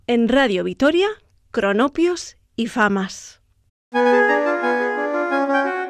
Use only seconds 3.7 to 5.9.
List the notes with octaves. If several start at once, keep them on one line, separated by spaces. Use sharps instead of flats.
B3 G#5
G#5
G#4 A5
D4 A#5
F4 A5
B3 G#5
G#4
D4
F4
C#4 G#5
C#4
G5
F#4